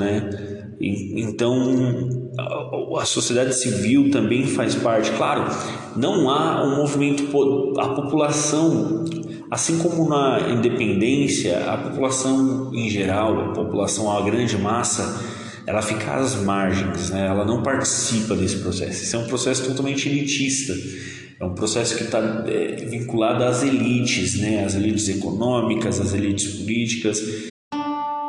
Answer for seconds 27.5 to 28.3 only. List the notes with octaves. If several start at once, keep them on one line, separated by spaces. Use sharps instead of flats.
D4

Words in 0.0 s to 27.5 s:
Né? Então a sociedade civil também faz parte. Claro, não há um movimento, a população Assim como na independência, a população em geral, a população, a grande massa, ela fica às margens, né? ela não participa desse processo. Isso é um processo totalmente elitista. É um processo que está é, vinculado às elites, né? às elites econômicas, às elites políticas.